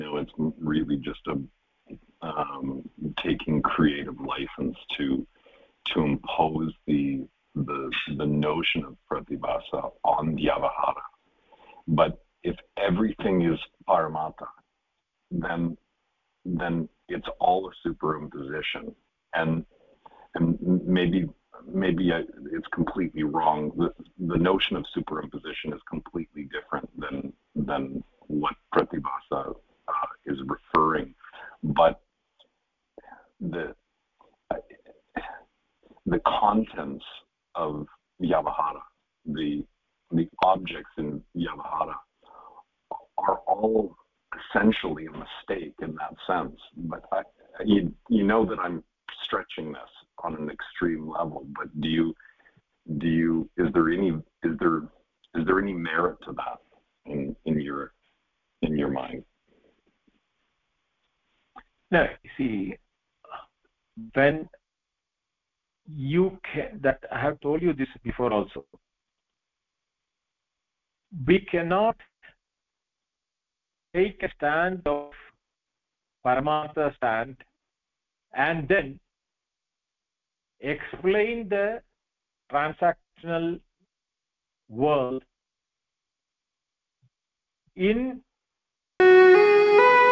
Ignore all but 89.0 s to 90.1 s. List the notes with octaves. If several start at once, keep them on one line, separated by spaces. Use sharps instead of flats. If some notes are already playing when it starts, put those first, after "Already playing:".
Already playing: F#4
G#4
B4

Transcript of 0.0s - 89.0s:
know it's really just a um, taking creative license to to impose the the the notion of pratibhasa on the vyavahara but if everything is paramata then then it's all a superimposition. And and maybe maybe it's completely wrong. The the notion of superimposition is completely different than than what pratibhasa uh, is referring. But the the contents of vyavahara the the objects in vyavahara are all essentially a mistake in that sense. But I, you, you know that I'm stretching this on an extreme level. But do you do you is there any is there is there any merit to that in in your in your mind? No, see, when you can that I have told you this before also. We cannot take a stand of paramartha stand and then explain the transactional world in